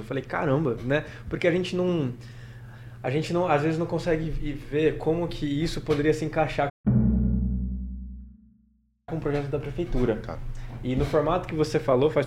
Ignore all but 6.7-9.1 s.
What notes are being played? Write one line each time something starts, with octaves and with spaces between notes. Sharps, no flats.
B1 B2 G3 A3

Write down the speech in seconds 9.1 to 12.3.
com o projeto da prefeitura. Tá. E no formato que você falou faz